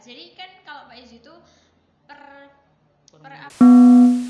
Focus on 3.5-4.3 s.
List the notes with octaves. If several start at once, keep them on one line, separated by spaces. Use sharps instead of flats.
B3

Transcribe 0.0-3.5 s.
Jadi kan kalau Pak Izu itu per Per per minggu.